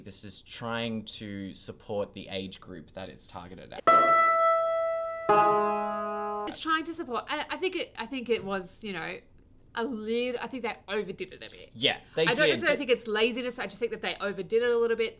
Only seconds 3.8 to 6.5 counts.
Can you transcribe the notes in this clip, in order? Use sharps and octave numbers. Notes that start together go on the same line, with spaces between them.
E5
G#3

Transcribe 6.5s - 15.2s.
It's trying to support. I, I think it. I think it was. You know, a little. I think they overdid it a bit. yeah, they I don't did. necessarily but- think it's laziness. I just think that they overdid it a little bit.